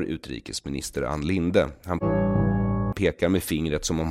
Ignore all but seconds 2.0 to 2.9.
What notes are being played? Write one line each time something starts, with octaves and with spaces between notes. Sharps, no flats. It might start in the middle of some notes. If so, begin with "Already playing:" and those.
Already playing: A1 G2 E3 C#5
A1 G2 E3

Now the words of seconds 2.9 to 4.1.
pekar med fingret som om